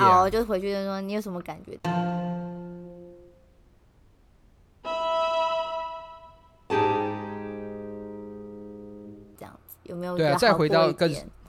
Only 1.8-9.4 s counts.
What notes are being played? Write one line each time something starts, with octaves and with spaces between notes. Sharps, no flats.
F3
E5 B5
G#2 D#4 G4 G#4 A5